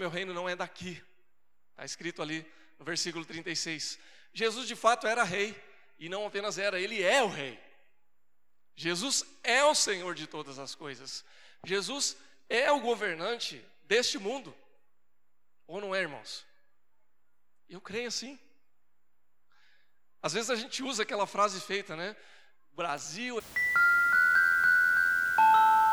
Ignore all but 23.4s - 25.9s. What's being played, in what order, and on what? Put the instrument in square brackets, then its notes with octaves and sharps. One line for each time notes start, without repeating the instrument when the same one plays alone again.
[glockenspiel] B6
F6
F#6
G6
F#6
G6
A5
E6